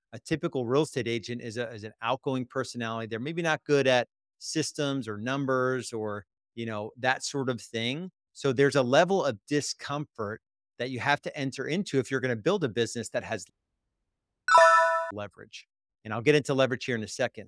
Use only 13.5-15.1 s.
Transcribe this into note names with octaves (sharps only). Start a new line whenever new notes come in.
E5 B5 E6 F#6 A6